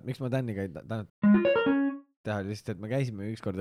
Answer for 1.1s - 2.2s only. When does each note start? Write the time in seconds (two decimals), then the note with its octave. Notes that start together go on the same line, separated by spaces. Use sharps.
1.23 G#3
1.34 F4
1.45 C#5
1.56 A#4
1.66 C#4